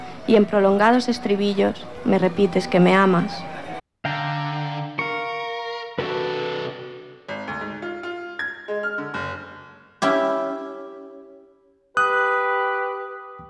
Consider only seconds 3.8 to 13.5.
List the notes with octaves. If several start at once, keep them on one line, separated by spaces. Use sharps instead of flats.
D3 F5 G5 A#5
A#4 F5 C#6
C3 D4 F#4 A4 B4
G#1
D2
G#2
F4
F4
G#6
G#3
F6
D3
F#1
C#4 E4 G4
G4 B4 D#6 F#6